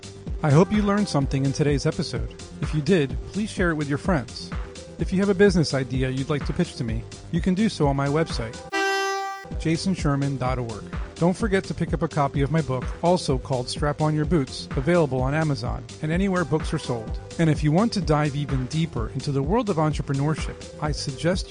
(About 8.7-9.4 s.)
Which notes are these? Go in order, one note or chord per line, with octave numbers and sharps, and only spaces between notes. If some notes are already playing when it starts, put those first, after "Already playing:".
E4 G4